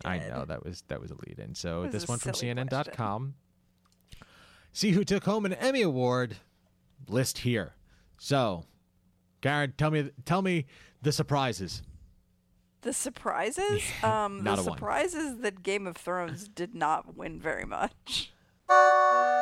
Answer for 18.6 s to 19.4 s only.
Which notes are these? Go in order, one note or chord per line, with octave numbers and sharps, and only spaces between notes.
F#4 D5 F#5
F#4
B3